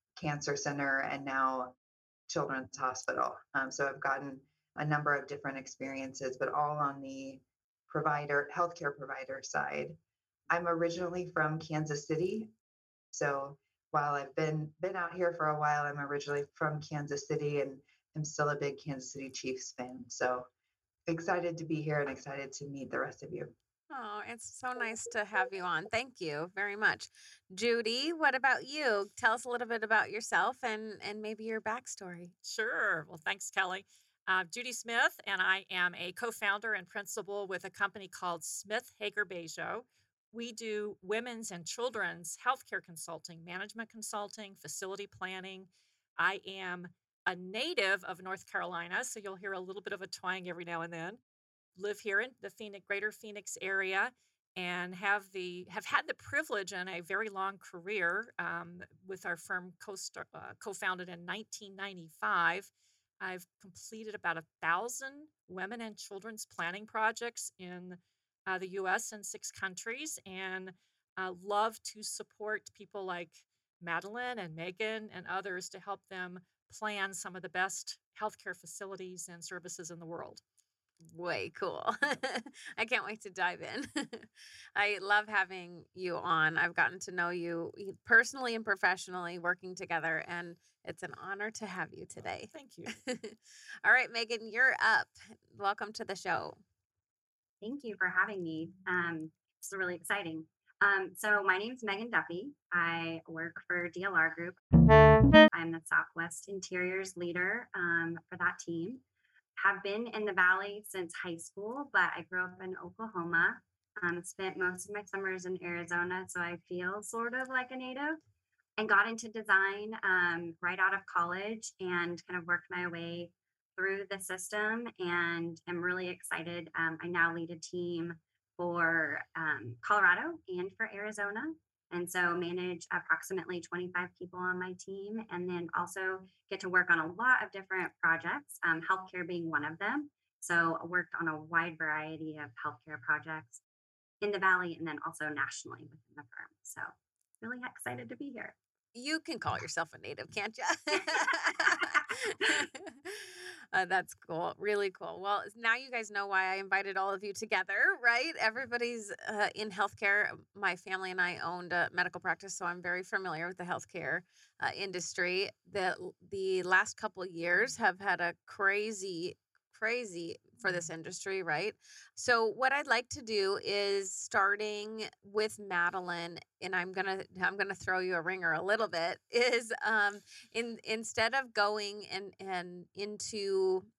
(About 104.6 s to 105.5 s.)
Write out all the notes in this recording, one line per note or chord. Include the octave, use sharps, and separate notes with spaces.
C#2 E3 A#3
D2 A3
B1 C#4
A3 D#4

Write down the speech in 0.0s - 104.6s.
cancer center, and now Children's Hospital. Um, so I've gotten a number of different experiences, but all on the provider, healthcare provider side. I'm originally from Kansas City. So while I've been been out here for a while, I'm originally from Kansas City and I'm still a big Kansas City Chiefs fan. So excited to be here and excited to meet the rest of you. Oh, it's so nice to have you on. Thank you very much. Judy, what about you? Tell us a little bit about yourself and and maybe your backstory. Sure. Well, thanks, Kelly. Uh, Judy Smith, and I am a co founder and principal with a company called Smith Hager Bajo. We do women's and children's healthcare consulting, management consulting, facility planning. I am a native of North Carolina, so you'll hear a little bit of a twang every now and then. Live here in the Phoenix, greater Phoenix area and have the have had the privilege in a very long career um, with our firm co- uh, co-founded in 1995 I've completed about a thousand women and children's planning projects in uh, the US and six countries, and uh, love to support people like Madeline and Megan and others to help them plan some of the best healthcare facilities and services in the world way cool. I can't wait to dive in. I love having you on. I've gotten to know you personally and professionally working together, and it's an honor to have you today. Thank you. All right, Megan, you're up. Welcome to the show. Thank you for having me. Um, it's really exciting. Um, so my name is Megan Duffy. I work for DLR Group.